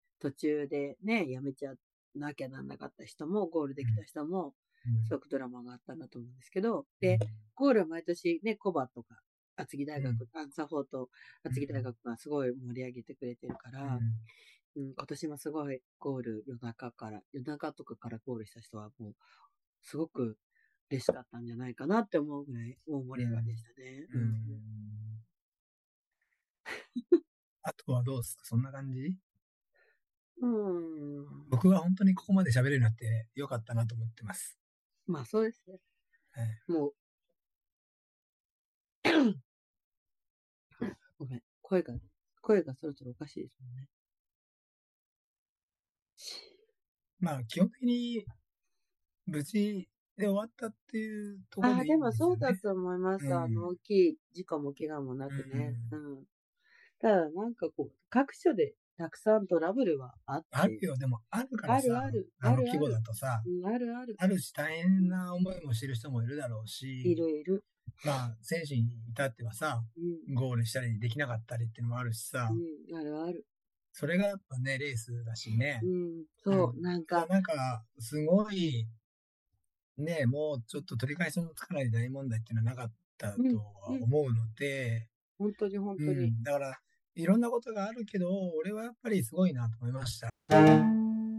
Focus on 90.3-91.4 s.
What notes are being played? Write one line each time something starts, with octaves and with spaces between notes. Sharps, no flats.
D#3 G#3
A3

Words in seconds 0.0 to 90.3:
途中でね、やめちゃなきゃなんなかった人も、ゴールできた人も、すごくドラマがあったんだと思うんですけど、で、ゴールは毎年ね、コバとか、厚木大学、アンサフォーと厚木大学がすごい盛り上げてくれてるから、うん、今年もすごいゴール夜中から、夜中とかからゴールした人はもう、すごく、嬉しかったんじゃないかなって思うぐらい、大盛り上がりでしたね。うん。あとはどうですか？そんな感じ？うん。僕は本当にここまで喋れるようになってよかったなと思ってます。まあそうですね。はいもう。ごめん。声が、声がそろそろおかしいですもんね。まあ、基本的に無事で終わったっていうところああ、でもでいいんですよねそうだと思います。うんあの、大きい事故も怪我もなくね。ううん。ただ、なんかこう、各所でたくさんトラブルはあって。あるよ、でもあるからさ、あるあるあの規模だとさ、うん、あるある。あるし大変な思いもしてる人もいるだろうし、いるいる。まあ、選手に至ってはさ、うん。ゴールしたりできなかったりっていうのもあるしさ、うん、あるある。それがやっぱね、レースだしね。うん、そう、うんなんか、なんか、すごい、ね、もうちょっと取り返しのつかない大問題っていうのはなかったとは思うので、本当に本当うに。ん、だから、いろんなことがあるけど、俺はやっぱりすごいなと思いました。